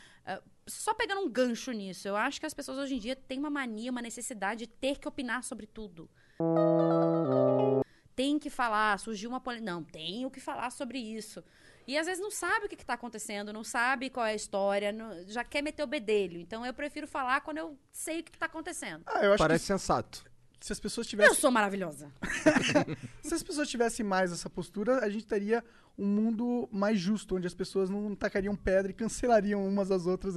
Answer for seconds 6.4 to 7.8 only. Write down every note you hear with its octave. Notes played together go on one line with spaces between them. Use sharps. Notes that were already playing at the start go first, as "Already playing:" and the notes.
Already playing: E3
D#5
D5
E5
E5
D#5
C3 D5
D#5
D5
G#4
G#4